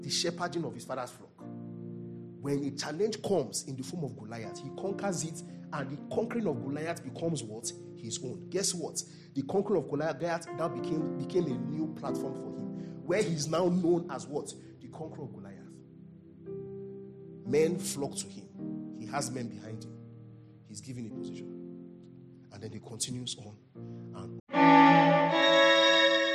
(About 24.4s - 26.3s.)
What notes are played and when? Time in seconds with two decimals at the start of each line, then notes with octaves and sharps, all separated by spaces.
24.54 E3 C#4 D4
25.31 E4 C#5 G#6 A#6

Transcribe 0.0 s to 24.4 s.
the shepherding of his father's flock. When a challenge comes in the form of Goliath, he conquers it, and the conquering of Goliath becomes what? His own. Guess what? The conquering of Goliath now became, became a new platform for him, where he's now known as what? The conqueror of Goliath. Men flock to him. He has men behind him. He's given a position. And then he continues on and